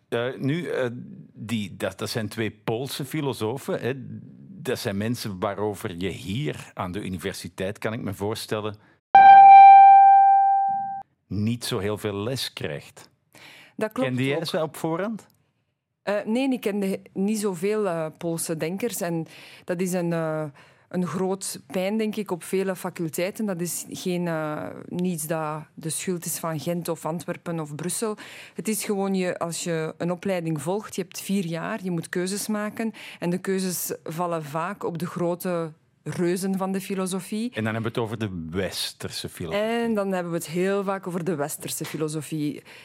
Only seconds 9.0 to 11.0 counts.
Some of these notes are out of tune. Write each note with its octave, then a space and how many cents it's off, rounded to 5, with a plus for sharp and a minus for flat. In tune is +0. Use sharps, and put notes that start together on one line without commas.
G5 +5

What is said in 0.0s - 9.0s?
ja. Uh, nu, uh, die, dat, dat zijn twee Poolse filosofen. Hè. Dat zijn mensen waarover je hier aan de universiteit, kan ik me voorstellen,